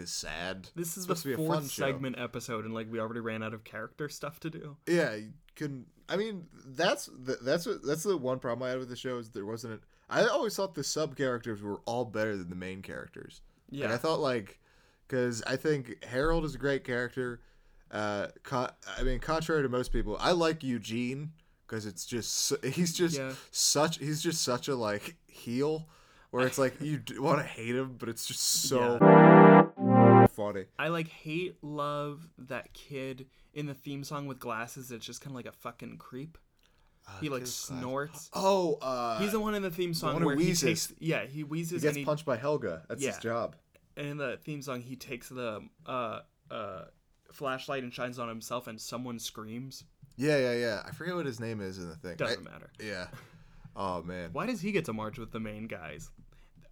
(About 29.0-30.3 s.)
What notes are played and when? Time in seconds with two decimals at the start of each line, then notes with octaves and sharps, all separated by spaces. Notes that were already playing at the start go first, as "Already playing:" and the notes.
Already playing: E3 G3 A#3 D4
29.79 A#2 G3 C4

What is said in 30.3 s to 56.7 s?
funny. I like hate love that kid in the theme song with glasses. It's just kind of like a fucking creep. he like snorts. Oh, uh, He's the one in the theme song who where he wheezes. takes yeah he wheezes he gets he punched by Helga. That's Yeah. his job. and in the theme song he takes the uh uh flashlight and shines on himself and someone screams. Yeah, yeah, yeah. I forget what his name is in the thing. Doesn't I- matter. Yeah. Oh man. Why does he get to march with the main guys?